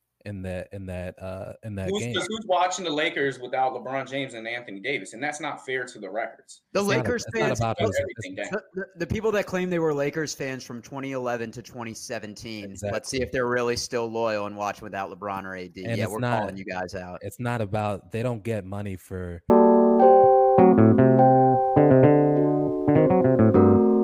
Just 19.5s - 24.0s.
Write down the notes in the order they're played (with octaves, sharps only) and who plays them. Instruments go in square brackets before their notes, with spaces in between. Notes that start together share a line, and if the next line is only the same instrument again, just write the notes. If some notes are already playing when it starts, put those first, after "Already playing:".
Already playing: [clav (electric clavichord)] G3 [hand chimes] A#3 F#4 A4 D5 A5
[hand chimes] G4 C5 G5
[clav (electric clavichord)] F#3 [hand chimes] A3 C4 F#4
[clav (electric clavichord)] A2
C3
[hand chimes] G4 C5 G5
[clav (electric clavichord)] D3 [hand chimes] C4 G4 C5 D#5
[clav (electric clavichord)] C3
D3
[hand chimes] D4 F#4 A4 D#5
[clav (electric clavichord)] D3
[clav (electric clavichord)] D#3 [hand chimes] C4 F#4 C5
[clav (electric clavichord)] F#3
C3
A2
[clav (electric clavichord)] G2 [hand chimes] A3 C4 F#4 A#4 D5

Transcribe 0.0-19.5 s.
in that in that uh in that who's, game. Who's watching the Lakers without LeBron James and Anthony Davis, and that's not fair to the records. The it's Lakers a, fans, the, the, the, people that claim they were Lakers fans from 2011 to 2017. Exactly. Let's see if they're really still loyal and watching without LeBron or AD. And yeah, we're not, calling you guys out. It's not about they don't get money for